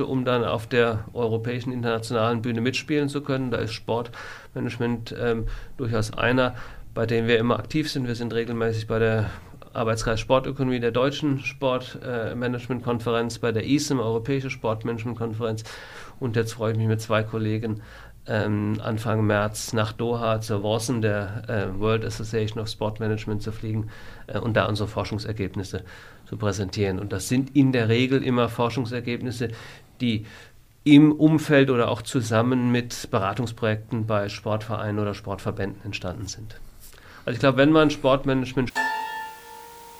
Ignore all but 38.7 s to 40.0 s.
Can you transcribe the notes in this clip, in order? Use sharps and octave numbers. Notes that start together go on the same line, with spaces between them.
A#4 A5